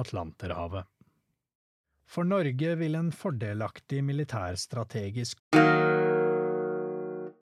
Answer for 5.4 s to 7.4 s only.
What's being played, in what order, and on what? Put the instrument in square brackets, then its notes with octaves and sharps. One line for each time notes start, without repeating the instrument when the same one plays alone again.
[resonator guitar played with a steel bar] D#3 F#3 A#3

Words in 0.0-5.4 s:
Atlanterhavet. For Norge vil en fordelaktig militærstrategisk